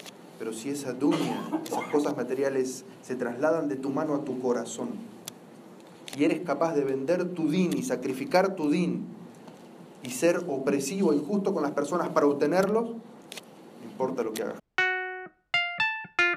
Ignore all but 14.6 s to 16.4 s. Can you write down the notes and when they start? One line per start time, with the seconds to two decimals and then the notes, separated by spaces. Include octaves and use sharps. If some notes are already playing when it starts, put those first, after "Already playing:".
14.78 F#4
15.54 F5
15.80 A5
16.19 F4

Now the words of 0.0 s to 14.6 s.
Pero si esa dunya, esas cosas materiales se trasladan de tu mano a tu corazón y eres capaz de vender tu din y sacrificar tu din y ser opresivo e injusto con las personas para obtenerlos, no importa lo que hagas